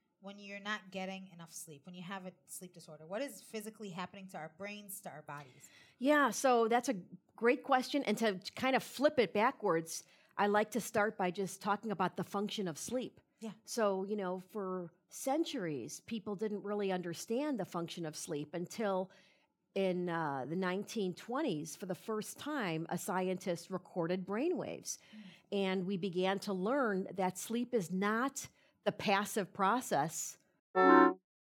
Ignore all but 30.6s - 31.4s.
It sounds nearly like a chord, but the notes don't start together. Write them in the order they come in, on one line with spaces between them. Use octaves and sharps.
F#3 A4 C#4 D#4 F4